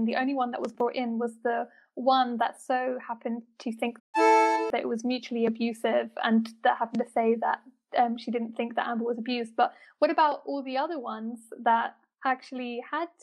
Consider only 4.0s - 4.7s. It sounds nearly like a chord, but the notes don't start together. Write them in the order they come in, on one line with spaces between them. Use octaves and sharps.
A5 E4 A4